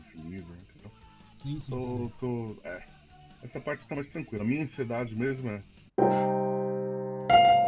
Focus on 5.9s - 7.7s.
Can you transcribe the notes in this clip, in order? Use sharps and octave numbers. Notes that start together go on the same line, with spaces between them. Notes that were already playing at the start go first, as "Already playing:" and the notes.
C3 G3 C4 D#4 G5
F5
F5